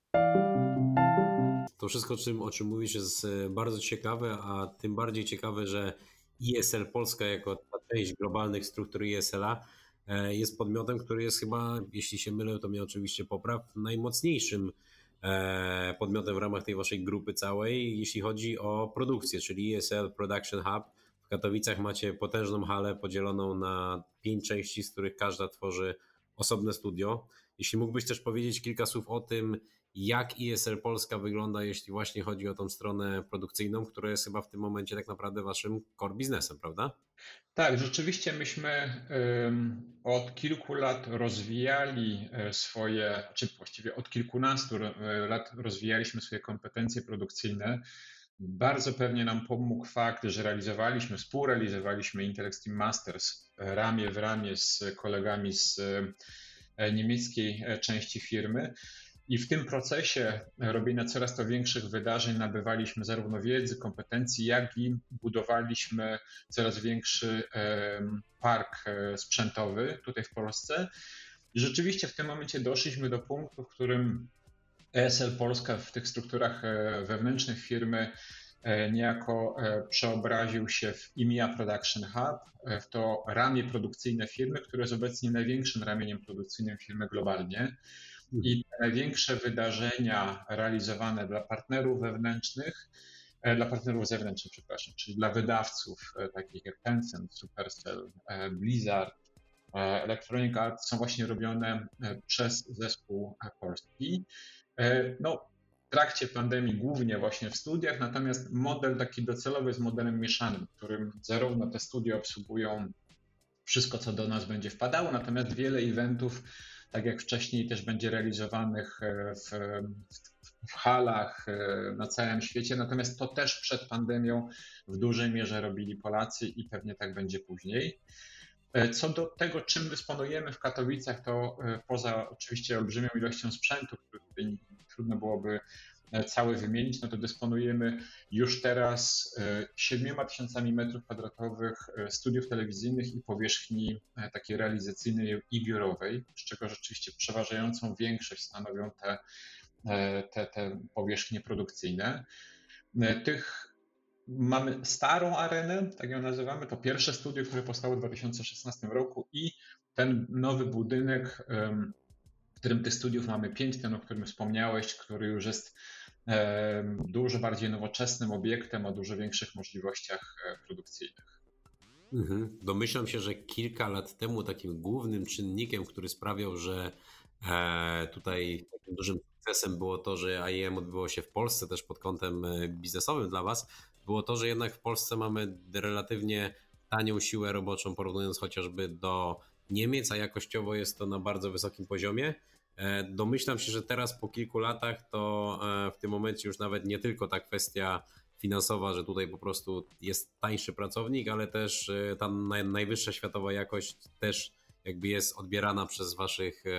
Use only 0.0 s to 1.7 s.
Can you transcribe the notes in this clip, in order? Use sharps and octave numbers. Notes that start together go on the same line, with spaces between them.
E3 D5 F5
G3
C3
C3
E3 F5 A5
G3
C3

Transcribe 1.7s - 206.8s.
To wszystko, czym, o czym mówisz, jest e, bardzo ciekawe, a tym bardziej ciekawe, że ISL Polska, jako ta część globalnych struktur ISL-a, jest podmiotem, który jest chyba, jeśli się mylę, to mnie oczywiście popraw, najmocniejszym podmiotem w ramach tej waszej grupy całej, jeśli chodzi o produkcję, czyli ISL Production Hub w Katowicach macie potężną halę podzieloną na pięć części, z których każda tworzy osobne studio. Jeśli mógłbyś też powiedzieć kilka słów o tym, jak ESL Polska wygląda, jeśli właśnie chodzi o tą stronę produkcyjną, która jest chyba w tym momencie tak naprawdę waszym core biznesem, prawda? Tak, rzeczywiście myśmy od kilku lat rozwijali e, swoje, czy właściwie od kilkunastu e, lat rozwijaliśmy swoje kompetencje produkcyjne. Bardzo pewnie nam pomógł fakt, że realizowaliśmy, współrealizowaliśmy Intel Team Masters ramię w ramię z kolegami z e, niemieckiej e, części firmy. I w tym procesie robienia coraz to większych wydarzeń nabywaliśmy zarówno wiedzy, kompetencji, jak i budowaliśmy coraz większy park e, sprzętowy tutaj w Polsce. I rzeczywiście w tym momencie doszliśmy do punktu, w którym ESL Polska w tych strukturach e, wewnętrznych firmy e, niejako e, przeobraził się w IMIA Production Hub, w to ramię produkcyjne firmy, które jest obecnie największym ramieniem produkcyjnym firmy globalnie. I największe wydarzenia realizowane dla partnerów wewnętrznych, dla partnerów zewnętrznych, przepraszam, czyli dla wydawców takich jak Tencent, Supercell, Blizzard, Electronic Arts są właśnie robione przez zespół polski. E, no, w trakcie pandemii głównie właśnie w studiach, natomiast model taki docelowy jest modelem mieszanym, w którym zarówno te studia obsługują wszystko, co do nas będzie wpadało, natomiast wiele eventów, tak jak wcześniej, też będzie realizowanych e, w, w, halach e, na całym świecie, natomiast to też przed pandemią w dużej mierze robili Polacy i pewnie tak będzie później. E, co do tego, czym dysponujemy w Katowicach, to poza oczywiście olbrzymią ilością sprzętu, który trudno byłoby cały wymienić, no to dysponujemy już teraz 7 tysiącami metrów kwadratowych studiów telewizyjnych i powierzchni takiej realizacyjnej i biurowej, z czego rzeczywiście przeważającą większość stanowią te, te, te powierzchnie produkcyjne. Tych Mamy starą arenę, tak ją nazywamy, to pierwsze studio, które powstało w 2016 roku i ten nowy budynek, w którym tych studiów mamy pięć, ten o którym wspomniałeś, który już jest dużo bardziej nowoczesnym obiektem o dużo większych możliwościach e, produkcyjnych. Mhm. Domyślam się, że kilka lat temu takim głównym czynnikiem, który sprawiał, że e, tutaj takim dużym sukcesem było to, że IEM odbyło się w Polsce też pod kątem e, biznesowym dla Was, było to, że jednak w Polsce mamy relatywnie tanią siłę roboczą, porównując chociażby do Niemiec, a jakościowo jest to na bardzo wysokim poziomie. E, domyślam się, że teraz po kilku latach to e, w tym momencie już nawet nie tylko ta kwestia finansowa, że tutaj po prostu jest tańszy pracownik, ale też e, ta najwyższa światowa jakość też jakby jest odbierana przez waszych